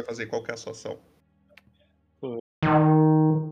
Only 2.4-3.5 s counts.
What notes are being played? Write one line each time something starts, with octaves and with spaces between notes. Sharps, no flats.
D#3